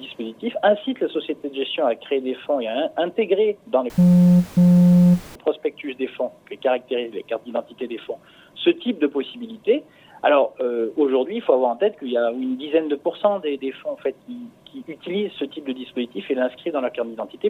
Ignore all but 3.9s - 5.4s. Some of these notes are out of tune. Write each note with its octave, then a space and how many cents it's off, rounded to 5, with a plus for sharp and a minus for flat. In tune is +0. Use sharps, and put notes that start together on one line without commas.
F3 +30
F3 +25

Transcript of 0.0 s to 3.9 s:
dispositif, incite la société de gestion à créer des fonds et à intégrer dans les